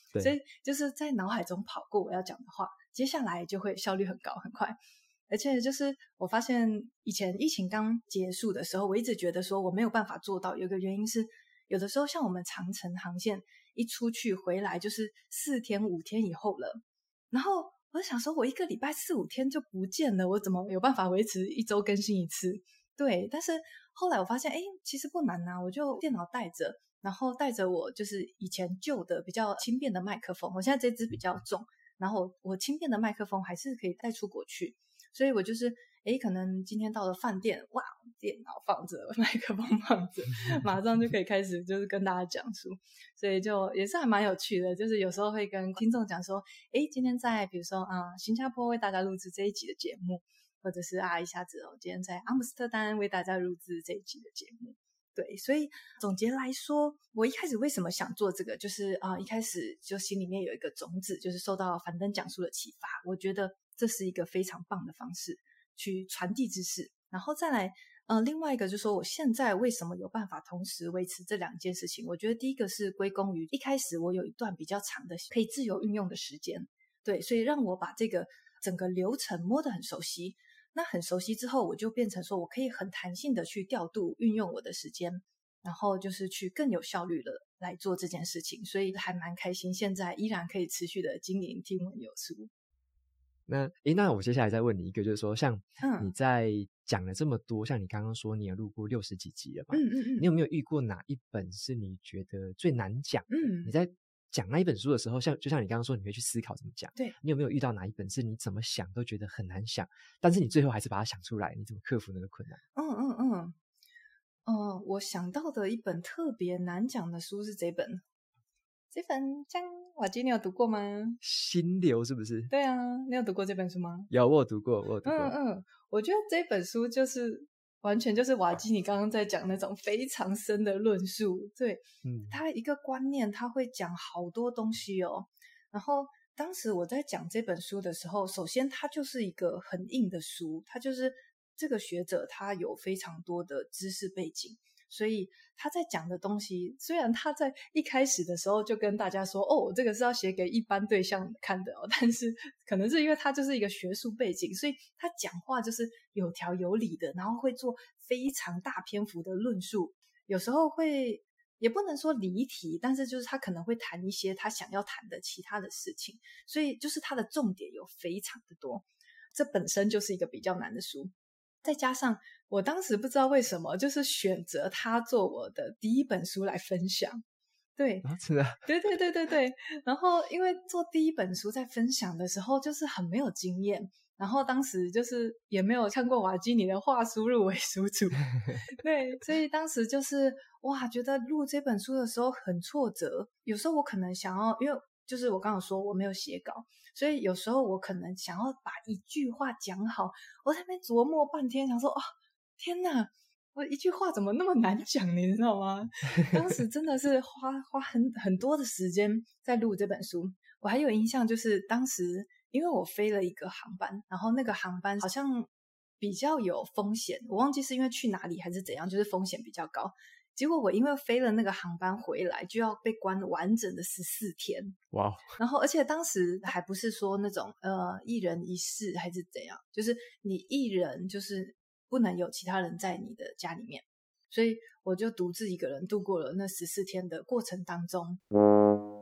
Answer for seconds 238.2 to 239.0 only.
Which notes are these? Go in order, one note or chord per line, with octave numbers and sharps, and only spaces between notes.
G#2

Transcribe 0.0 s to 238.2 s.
对，所以就是在脑海中跑过我要讲的话，接下来就会效率很高很快。而且就是我发现以前疫情刚结束的时候，我一直觉得说我没有办法做到。有个原因是，有的时候像我们长程航线一出去回来就是四天五天以后了，然后我就想说，我一个礼拜四五天就不见了，我怎么有办法维持一周更新一次？对，但是后来我发现，哎，其实不难呐，我就电脑带着，然后带着我就是以前旧的比较轻便的麦克风，我现在这支比较重，然后我轻便的麦克风还是可以带出国去。所以我就是，诶，可能今天到了饭店，哇，电脑放着，麦克风放着，马上就可以开始就是跟大家讲述，所以就也是还蛮有趣的。就是有时候会跟听众讲说，诶，今天在比如说啊、嗯，新加坡为大家录制这一集的节目，或者是啊，一下子哦，今天在阿姆斯特丹为大家录制这一集的节目。对，所以总结来说，我一开始为什么想做这个，就是啊，一开始就心里面有一个种子，就是受到樊登讲述的启发，我觉得。这是一个非常棒的方式去传递知识。然后再来，呃，另外一个就是说，我现在为什么有办法同时维持这两件事情？我觉得第一个是归功于一开始我有一段比较长的可以自由运用的时间，对，所以让我把这个整个流程摸得很熟悉。那很熟悉之后，我就变成说我可以很弹性的去调度运用我的时间，然后就是去更有效率的来做这件事情，所以还蛮开心。现在依然可以持续的经营听闻有书。那诶，那我接下来再问你一个，就是说，像你在讲了这么多，嗯、像你刚刚说你也录过六十几集了嘛？嗯嗯嗯。你有没有遇过哪一本是你觉得最难讲？嗯，你在。讲那一本书的时候，像就像你刚刚说，你会去思考怎么讲。对，你有没有遇到哪一本是你怎么想都觉得很难想，但是你最后还是把它想出来？你怎么克服那个困难？嗯嗯嗯，嗯，我想到的一本特别难讲的书是这本，这本江瓦基，你有读过吗？心流是不是？对啊，你有读过这本书吗？有，我有读过，我有读过。嗯嗯，我觉得这本书就是。完全就是瓦基，你刚刚在讲那种非常深的论述，对，嗯，他一个观念，他会讲好多东西哦。然后当时我在讲这本书的时候，首先它就是一个很硬的书，它就是这个学者他有非常多的知识背景。所以他在讲的东西，虽然他在一开始的时候就跟大家说：“哦，这个是要写给一般对象看的哦。”但是可能是因为他就是一个学术背景，所以他讲话就是有条有理的，然后会做非常大篇幅的论述，有时候会也不能说离题，但是就是他可能会谈一些他想要谈的其他的事情，所以就是他的重点有非常的多，这本身就是一个比较难的书。再加上我当时不知道为什么，就是选择他做我的第一本书来分享，对，是啊，对对对对对。然后因为做第一本书在分享的时候，就是很没有经验，然后当时就是也没有看过瓦基尼的话输入为输出，对，所以当时就是哇，觉得录这本书的时候很挫折。有时候我可能想要，因为。就是我刚刚说我没有写稿，所以有时候我可能想要把一句话讲好，我在那边琢磨半天，想说哦，天哪，我一句话怎么那么难讲，你知道吗？当时真的是花花很很多的时间在录这本书。我还有印象，就是当时因为我飞了一个航班，然后那个航班好像比较有风险，我忘记是因为去哪里还是怎样，就是风险比较高。结果我因为飞了那个航班回来，就要被关完整的十四天。哇！然后而且当时还不是说那种呃一人一室还是怎样，就是你一人就是不能有其他人在你的家里面，所以我就独自一个人度过了那十四天的过程当中，